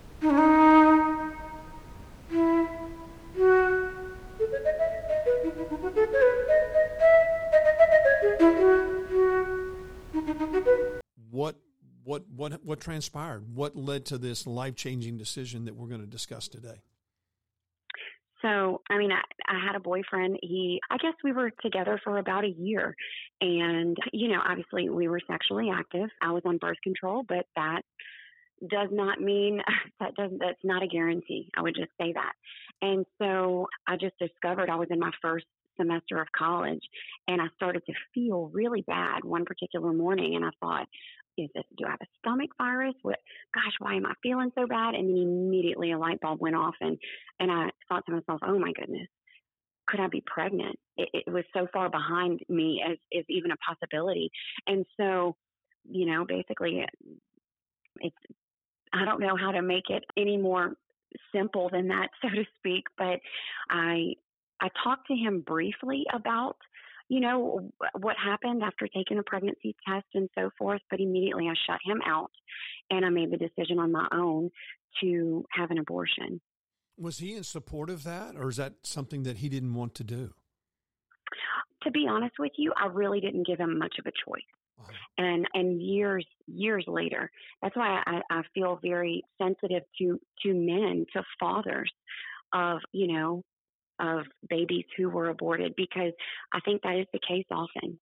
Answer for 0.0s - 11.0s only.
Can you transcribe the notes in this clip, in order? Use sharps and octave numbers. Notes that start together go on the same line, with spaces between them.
D#4
C#4
D#4
E4
F#4
A4
C#5
D#5
E5
D#5
B4
E4
E4
D#4
F#4
A4
C#5
B4
D#5
D#5
E5
D#5
D#5
E5
D#5
C#5
G#4
E4
F#4
F#4
D#4
D#4
D#4
F#4
B4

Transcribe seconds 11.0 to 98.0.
what, what, what, what transpired, what led to this life changing decision that we're going to discuss today. So, I mean, I, I had a boyfriend. He, I guess we were together for about a year. And, you know, obviously we were sexually active. I was on birth control, but that does not mean that doesn't, that's not a guarantee. I would just say that. And so I just discovered I was in my first semester of college and I started to feel really bad one particular morning. And I thought, is this, do I have a stomach virus? What, gosh, why am I feeling so bad? And then immediately a light bulb went off and, and I thought to myself, oh my goodness, could I be pregnant? It, it was so far behind me as, as even a possibility. And so, you know, basically it's, I don't know how to make it any more simple than that, so to speak, but I, I talked to him briefly about you know, what happened after taking a pregnancy test and so forth. But immediately I shut him out and I made the decision on my own to have an abortion. Was he in support of that, or is that something that he didn't want to do? To be honest with you, I really didn't give him much of a choice. Uh-huh. And and years years later, that's why I, I feel very sensitive to to men, to fathers of you know of babies who were aborted because I think that is the case often.